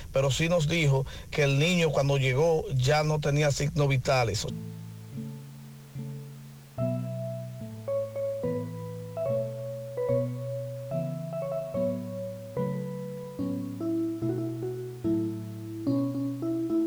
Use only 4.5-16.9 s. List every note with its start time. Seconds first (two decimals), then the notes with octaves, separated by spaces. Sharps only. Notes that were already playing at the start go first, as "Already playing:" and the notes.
Already playing: A2 E3 A3
5.13 C#3 A3
5.95 C#3 A3
6.78 B2 F#3 B3 E5
7.61 A2 A3
7.88 C#5
8.16 C#5
8.43 A2 E3 B3 B4
9.17 E5
9.26 B2 A3 C#5
9.97 B4
10.09 B2 B3 C#5
10.91 C#3 E3 B3 E5
11.33 E5
11.42 C#5
11.52 E5
11.74 A2 F#3 B3 C#5
12.57 C#3 F#3 A3 B4
13.39 A2 F#3 B3 C#4
13.81 E4
14.22 B2 A3 E4
14.29 F#4
14.38 E4
14.63 F#4
15.04 A2 F#3 A3 E4
15.87 B2 B3 C#4
16.15 C#4
16.42 E4
16.70 A3 E4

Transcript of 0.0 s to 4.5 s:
pero sí nos dijo que el niño cuando llegó ya no tenía signos vitales, o